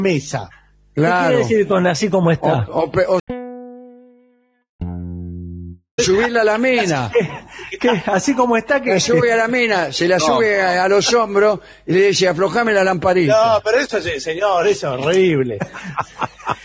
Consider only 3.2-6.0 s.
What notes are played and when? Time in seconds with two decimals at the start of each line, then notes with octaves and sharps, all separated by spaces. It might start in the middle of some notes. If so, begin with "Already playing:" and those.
3.29 B3
4.81 F2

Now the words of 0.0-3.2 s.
mesa. ¿Qué Claro. quiere decir con así como está? O, o o